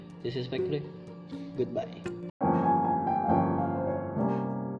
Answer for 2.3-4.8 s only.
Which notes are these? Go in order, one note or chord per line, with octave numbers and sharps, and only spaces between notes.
G1 F2 E3 A#3 C#4 G5
G#5
G#5
G5
F5
G1 F2 E3 A#3 C#4 G5
F5
C5
C#5
C2 C3 G3 A#3 C#4